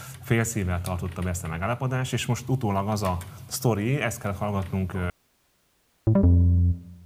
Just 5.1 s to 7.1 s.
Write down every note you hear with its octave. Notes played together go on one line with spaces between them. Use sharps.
A2
G3
F2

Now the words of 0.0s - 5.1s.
félszívvel tartotta be ezt a megállapodást, és most utólag az a sztori, ezt kell hallgatnunk